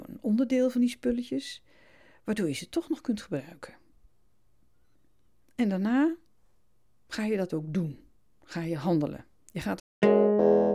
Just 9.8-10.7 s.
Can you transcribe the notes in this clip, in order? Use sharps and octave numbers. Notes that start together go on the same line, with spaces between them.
F#2 G#3
E2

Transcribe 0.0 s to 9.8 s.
een onderdeel van die spulletjes, waardoor je ze toch nog kunt gebruiken. En daarna ga je dat ook doen. Ga je handelen. Je gaat